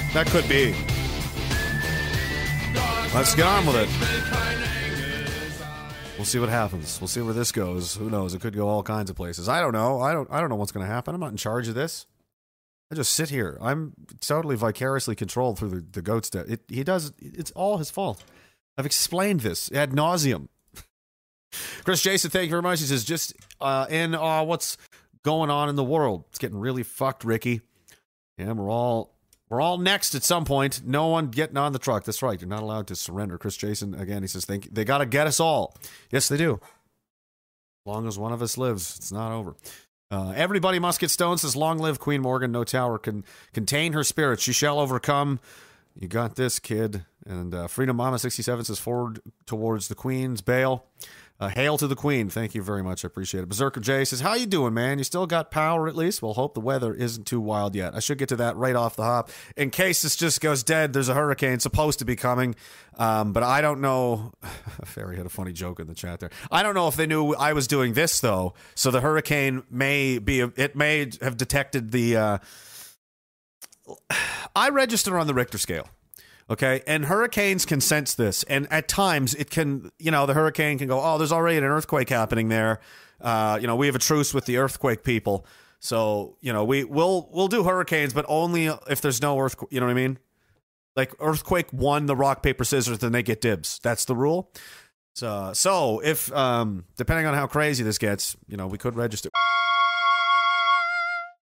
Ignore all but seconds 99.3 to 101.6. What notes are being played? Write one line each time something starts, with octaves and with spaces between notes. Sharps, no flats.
F5 C#6